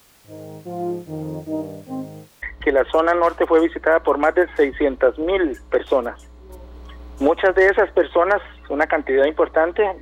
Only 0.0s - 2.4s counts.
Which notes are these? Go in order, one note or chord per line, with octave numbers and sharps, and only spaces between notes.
G#2 D#3
G#2 F3 F4
F2 D#3
G2 D#3 D#4
G#2 D#3 C4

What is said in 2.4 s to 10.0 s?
que la zona norte fue visitada por más de 600 mil personas. Muchas de esas personas, una cantidad importante,